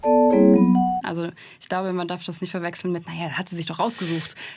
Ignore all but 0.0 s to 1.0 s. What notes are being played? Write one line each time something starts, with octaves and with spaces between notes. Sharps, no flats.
B3 A4 D5 A5
G3 A#3 C4 E4 G#4 C#5
F#3 B3 B5
F#5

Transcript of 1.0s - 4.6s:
Also ich glaube, man darf das nicht verwechseln mit, naja, hat sie sich doch rausgesucht.